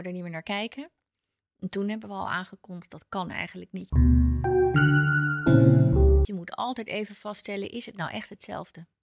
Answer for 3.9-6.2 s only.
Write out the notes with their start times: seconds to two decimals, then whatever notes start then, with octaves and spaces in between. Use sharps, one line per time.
3.93 D2 B2
4.44 F#4 G5
4.74 D3 F6 F#6
5.46 A#2 C#3 F3 C4 C#4 E4
5.92 C#2 G4